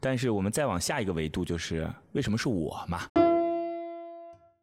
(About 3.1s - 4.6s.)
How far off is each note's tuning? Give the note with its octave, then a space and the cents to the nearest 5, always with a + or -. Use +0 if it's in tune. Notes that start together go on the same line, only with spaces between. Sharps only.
E4 +45